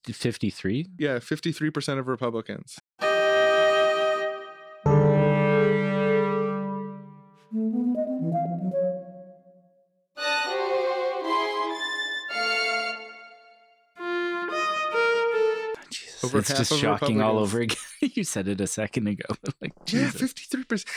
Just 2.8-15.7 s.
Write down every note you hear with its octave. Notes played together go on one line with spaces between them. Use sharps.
G4 D#5
D3 D#3 G3 G#4 A4
A3
B3
B3
D#5
C4
E3
F5
F3
F#3
C#5
D5 A5 D#6 F#6 A#6
F#4 G4 C5
E4 G#4 C6
A6
A3 F5 F6 C#7
F4
D#5
A#4
A4